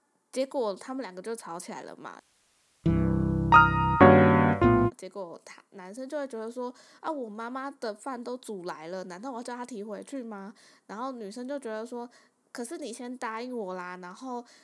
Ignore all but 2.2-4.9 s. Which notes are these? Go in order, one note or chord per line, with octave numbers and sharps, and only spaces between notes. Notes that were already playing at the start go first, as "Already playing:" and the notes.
C2 G2 E3
A#5 D#6 F6
G2 D#3 A#3 C#4 F#4 C#5
A#1 A2 B3 F4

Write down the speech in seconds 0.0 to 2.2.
结果他们两个就吵起来了嘛。